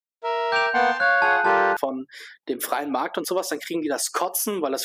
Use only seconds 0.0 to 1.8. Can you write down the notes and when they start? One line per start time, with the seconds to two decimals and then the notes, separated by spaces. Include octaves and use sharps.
0.24 A#4 E5
0.52 G5 D6 G6 F7
0.74 A#3 B3 F#5 G5 A5 C6
1.00 C#5 F5 F#6
1.22 F4 G#4 F#5 A5
1.45 G3 F4 G4 A4 A#4 A5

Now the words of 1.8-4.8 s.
von dem freien Markt und sowas, dann kriegen die das Kotzen, weil das